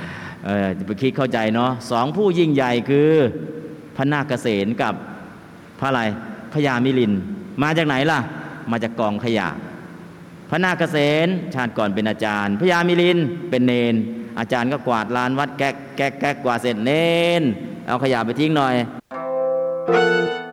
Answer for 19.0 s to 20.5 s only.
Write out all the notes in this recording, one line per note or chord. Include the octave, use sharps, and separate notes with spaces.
C3 E3
F3 B3 F4 A4 A#4 F#5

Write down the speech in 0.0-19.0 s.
เออจะไปคิดเข้าใจเนาะสองผู้ยิ่งใหญ่คือพระนาคเกษนกับพระอะไรพระยามิลินมาจากไหนล่ะมาจากกองขยะพระนาคเกษนชาติก่อนเป็นอาจารย์พระยามิลินเป็นเนนอาจารย์ก็กวาดลานวัดแก๊กแก๊กแก๊กกวาดเสร็จเนนเอาขยะไปทิ้งหน่อย